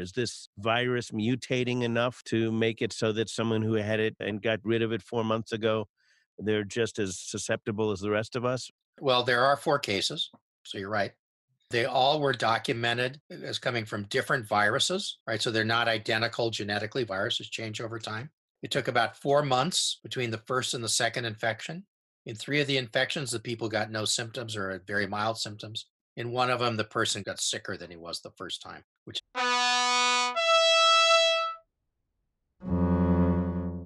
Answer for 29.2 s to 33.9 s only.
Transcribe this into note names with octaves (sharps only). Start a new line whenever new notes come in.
B3
E5
F2 F#3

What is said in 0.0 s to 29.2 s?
Is this virus mutating enough to make it so that someone who had it and got rid of it four months ago, they're just as susceptible as the rest of us? Well, there are four cases. So you're right. They all were documented as coming from different viruses, right? So they're not identical genetically. Viruses change over time. It took about four months between the first and the second infection. In three of the infections, the people got no symptoms or very mild symptoms. In one of them, the person got sicker than he was the first time, which